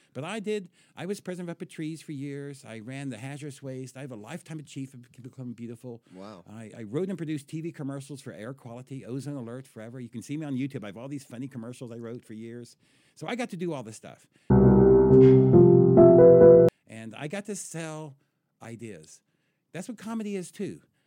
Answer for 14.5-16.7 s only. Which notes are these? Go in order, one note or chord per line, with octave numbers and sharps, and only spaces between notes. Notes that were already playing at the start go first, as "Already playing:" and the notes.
Already playing: C2 B2
G3
C3
F3
F3 E5
B4
F3 B4